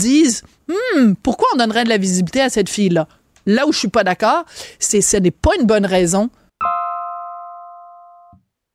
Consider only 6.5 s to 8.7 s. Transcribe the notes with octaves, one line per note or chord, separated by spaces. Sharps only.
F5 C6 D#6 E6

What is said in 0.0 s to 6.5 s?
disent, Hmm, pourquoi on donnerait de la visibilité à cette fille-là? Là où je suis pas d'accord, c'est ce n'est pas une bonne raison